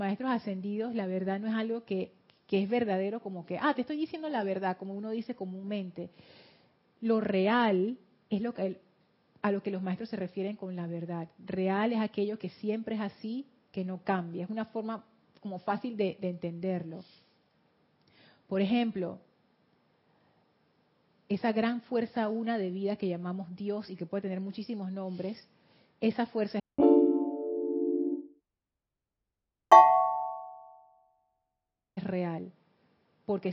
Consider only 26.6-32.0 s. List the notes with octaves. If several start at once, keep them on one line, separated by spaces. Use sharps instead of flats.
C#4 D4 F4 A4
E5 F#5 A5 C#6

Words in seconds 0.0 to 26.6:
maestros ascendidos, la verdad no es algo que, es verdadero como que, ah, te estoy diciendo la verdad, como uno dice comúnmente. Lo real es lo que, a lo que los maestros se refieren con la verdad. Real es aquello que siempre es así, que no cambia. Es una forma como fácil de, de entenderlo. Por ejemplo, esa gran fuerza una de vida que llamamos Dios y que puede tener muchísimos nombres, esa fuerza